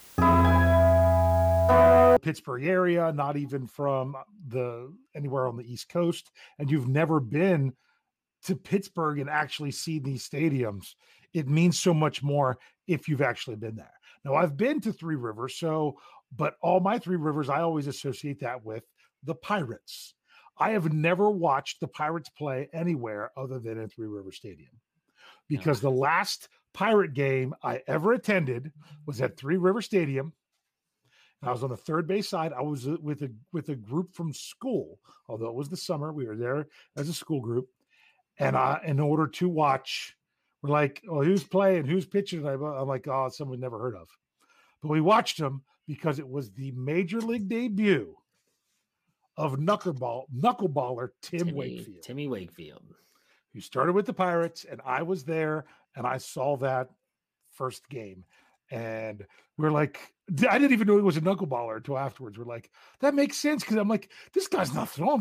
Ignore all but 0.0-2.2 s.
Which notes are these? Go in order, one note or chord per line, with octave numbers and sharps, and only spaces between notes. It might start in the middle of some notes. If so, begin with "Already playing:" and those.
F2 E4 G#4
G#5
E3 B3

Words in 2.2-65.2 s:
Pittsburgh area, not even from the anywhere on the East Coast, and you've never been to Pittsburgh and actually seen these stadiums, it means so much more if you've actually been there. Now, I've been to Three Rivers, so but all my Three Rivers, I always associate that with the Pirates. I have never watched the Pirates play anywhere other than in Three River Stadium because the last Pirate game I ever attended was at Three River Stadium. And I was on the third base side. I was with a with a group from school, although it was the summer. We were there as a school group, and I, in order to watch, we're like, "Oh, who's playing? Who's pitching?" I'm like, "Oh, someone never heard of." But we watched them because it was the major league debut of knuckleball knuckleballer Tim Timmy, Wakefield. Timmy Wakefield. Who started with the Pirates, and I was there, and I saw that first game, and we're like, I didn't even know he was a knuckleballer until afterwards. We're like, that makes sense because I'm like, this guy's not throwing